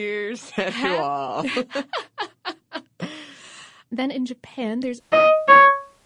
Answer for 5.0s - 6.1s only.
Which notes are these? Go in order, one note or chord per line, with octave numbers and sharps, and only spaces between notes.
D#5
C#5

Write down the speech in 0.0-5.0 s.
Year's to all. Then in Japan, there's